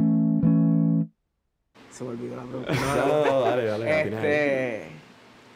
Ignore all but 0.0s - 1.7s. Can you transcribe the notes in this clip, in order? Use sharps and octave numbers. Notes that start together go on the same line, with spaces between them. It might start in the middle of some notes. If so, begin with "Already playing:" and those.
Already playing: E3 A3 C#4
E3 A3 C#4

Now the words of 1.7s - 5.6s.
se me olvidó la pregunta. No, No, no. dale. Este.